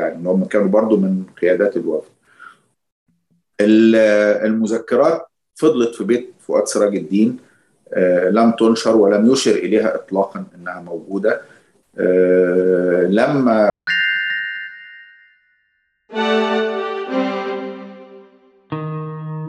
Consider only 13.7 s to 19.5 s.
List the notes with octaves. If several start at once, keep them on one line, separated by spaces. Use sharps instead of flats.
F#6 G6 A6 A#6 C7 F7
A#6
A3 G4 A4 D5 F#5 A5
G4
G3 C4
D#3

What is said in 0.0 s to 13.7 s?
يعني اللي هم كانوا برضو من قيادات الوفد. المذكرات فضلت في بيت فؤاد سراج الدين لم تنشر ولم يشر إليها اطلاقا إنها موجودة لما